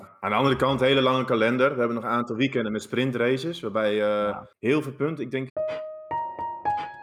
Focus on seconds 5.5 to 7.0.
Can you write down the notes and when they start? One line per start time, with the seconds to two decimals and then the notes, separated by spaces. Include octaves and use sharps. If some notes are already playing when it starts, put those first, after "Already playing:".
5.57 D#5
6.11 A#5
6.39 A#5
6.65 G#5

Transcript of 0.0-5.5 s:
Aan de andere kant, hele lange kalender. We hebben nog een aantal weekenden met sprintraces, waarbij uh, heel veel punten, ik denk